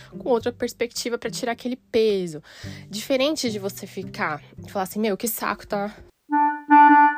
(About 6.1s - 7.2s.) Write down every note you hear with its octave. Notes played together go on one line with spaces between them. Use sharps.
D4
D4
D4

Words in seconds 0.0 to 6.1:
com outra perspectiva para tirar aquele peso. Diferente de você ficar e falar assim: "Meu, que saco tá,